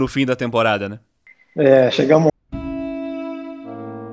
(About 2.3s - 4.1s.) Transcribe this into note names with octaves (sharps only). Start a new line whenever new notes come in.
C#4 E4
A2 A#3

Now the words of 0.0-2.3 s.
no fim da temporada, né? É, chegamos